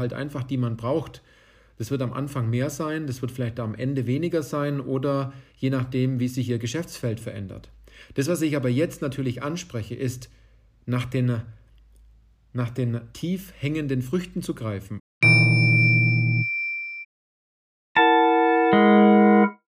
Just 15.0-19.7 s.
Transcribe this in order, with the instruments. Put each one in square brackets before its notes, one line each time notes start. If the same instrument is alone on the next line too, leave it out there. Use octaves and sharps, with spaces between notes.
[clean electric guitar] A#2 D#3 E3 [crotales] D7
[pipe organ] E4 A#4 F#5 [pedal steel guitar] A5
[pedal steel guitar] G#3